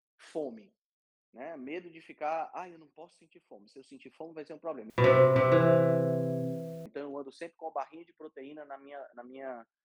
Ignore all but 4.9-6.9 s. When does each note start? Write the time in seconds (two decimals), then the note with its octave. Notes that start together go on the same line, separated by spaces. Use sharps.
4.98 B2
5.04 C3
5.36 C3
5.52 E3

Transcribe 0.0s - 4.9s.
fome, né? Medo de ficar, ah, eu não posso sentir fome. Se eu sentir fome vai ser um problema.